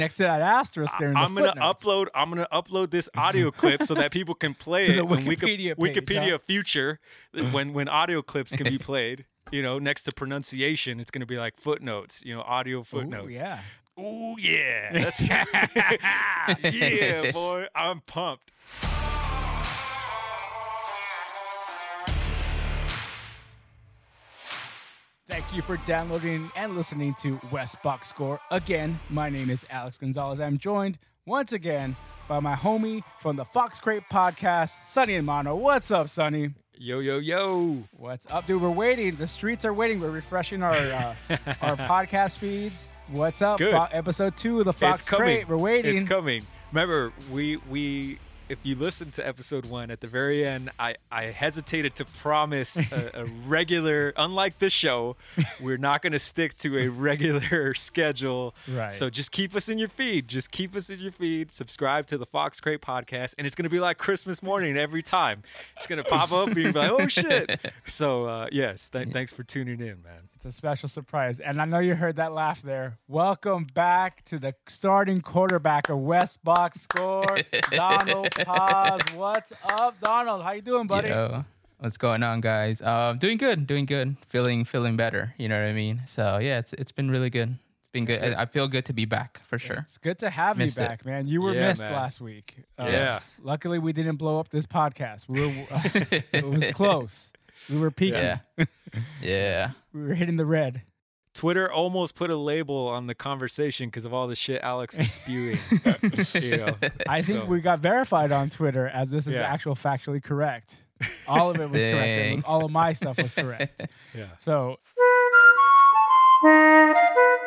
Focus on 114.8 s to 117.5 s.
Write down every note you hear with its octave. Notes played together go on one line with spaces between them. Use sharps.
B4
F6
C#6
A5
C6
D#4
F5
B4